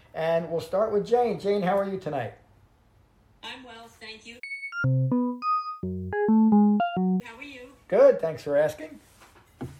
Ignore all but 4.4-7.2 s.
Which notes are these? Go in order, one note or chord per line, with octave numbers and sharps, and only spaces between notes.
C#7
F6
C3
B3
D#6
F#2
G#4
A3
G#3
F5
F#3